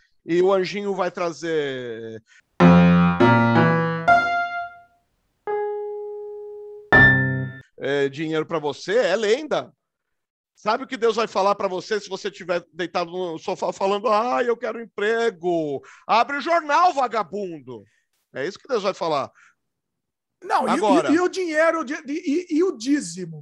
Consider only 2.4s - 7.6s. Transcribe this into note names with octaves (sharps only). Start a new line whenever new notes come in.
F2
A#2
E3
F5
G#4
G2 C3 A6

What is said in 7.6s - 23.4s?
é, dinheiro para você é lenda. Sabe o que Deus vai falar para você se você estiver deitado no sofá falando: ah, eu quero emprego? Abre o jornal, vagabundo. É isso que Deus vai falar. Não, agora, e, e, e o dinheiro e, e, o dízimo?